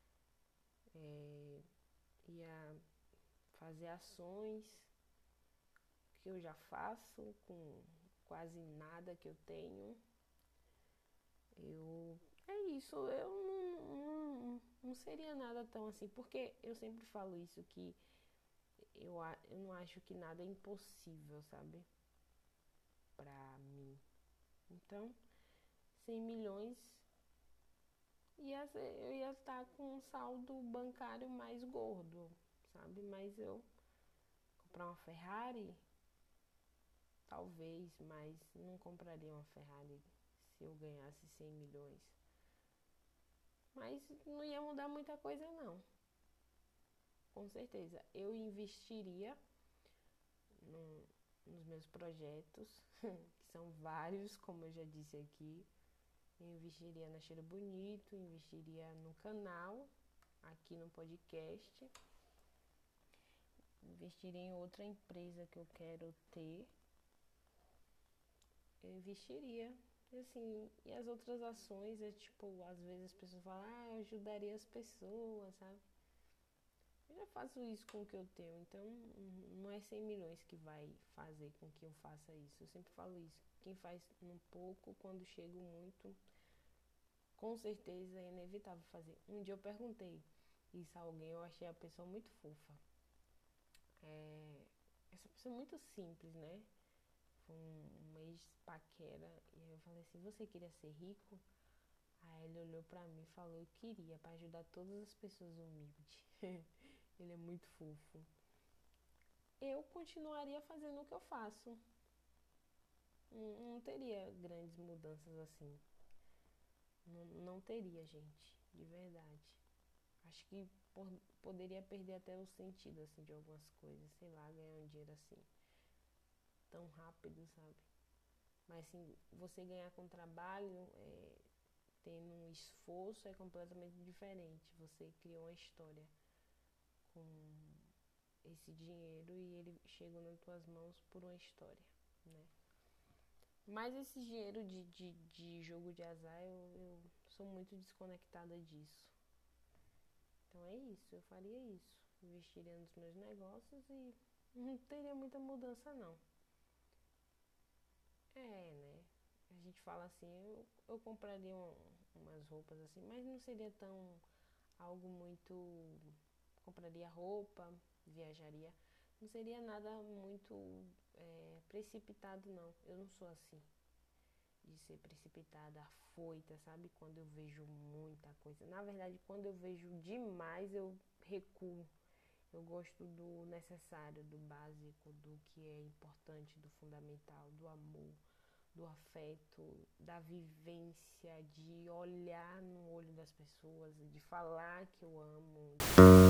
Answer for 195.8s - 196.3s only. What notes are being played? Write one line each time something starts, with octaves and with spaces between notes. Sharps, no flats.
F#2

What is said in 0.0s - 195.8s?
É, ia fazer ações que que eu já faço com quase nada que eu tenho. Eu é isso, eu não, não, não seria nada tão assim, porque eu sempre falo isso que eu, eu não acho que nada é impossível, sabe? Pra mim. Então, 100 milhões ia eu ia estar com um saldo bancário mais gordo, sabe? Mas eu comprar uma Ferrari, talvez, mas não compraria uma Ferrari se eu ganhasse 100 milhões. Mas não ia mudar muita coisa não. Com certeza. Eu investiria no, nos meus projetos, que são vários, como eu já disse aqui. Eu investiria na Cheiro Bonito, investiria no canal, aqui no podcast. Investiria em outra empresa que eu quero ter. Eu investiria. Assim, e as outras ações é tipo, às vezes as pessoas falam, ah, eu ajudaria as pessoas, sabe? Eu já faço isso com o que eu tenho, então não é 100 milhões que vai fazer com que eu faça isso. Eu sempre falo isso. Quem faz um pouco, quando chega muito, com certeza é inevitável fazer. Um dia eu perguntei isso a alguém, eu achei a pessoa muito fofa. É, essa pessoa é muito simples, né? Foi um, um ex-paquera. E eu falei assim, você queria ser rico? Aí ele olhou pra mim e falou, eu queria, para ajudar todas as pessoas humildes. ele é muito fofo. Eu continuaria fazendo o que eu faço. Não, não teria grandes mudanças assim. Não, não teria, gente, de verdade. Acho que por, poderia perder até o sentido assim de algumas coisas, sei lá, ganhar um dinheiro assim tão rápido, sabe? Mas assim, você ganhar com trabalho, é, tendo um esforço é completamente diferente. Você criou uma história com esse dinheiro e ele chegou nas tuas mãos por uma história, né? Mas esse dinheiro de, de, de jogo de azar, eu, eu sou muito desconectada disso. Então é isso, eu faria isso. Investiria nos meus negócios e não teria muita mudança não. É, né? A gente fala assim, eu, eu compraria um, umas roupas assim, mas não seria tão algo muito. Compraria roupa, viajaria. Não seria nada muito é, precipitado, não. Eu não sou assim. De ser precipitada, afoita, sabe? Quando eu vejo muita coisa. Na verdade, quando eu vejo demais, eu recuo. Eu gosto do necessário, do básico, do que é importante, do fundamental, do amor, do afeto, da vivência, de olhar no olho das pessoas, de falar que eu amo,